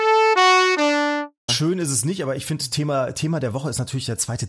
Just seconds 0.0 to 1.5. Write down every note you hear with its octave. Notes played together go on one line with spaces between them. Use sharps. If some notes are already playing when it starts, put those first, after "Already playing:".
Already playing: A4
F#4
D4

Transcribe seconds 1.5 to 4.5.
schön ist es nicht, aber ich finde Thema Thema der Woche ist natürlich der zweite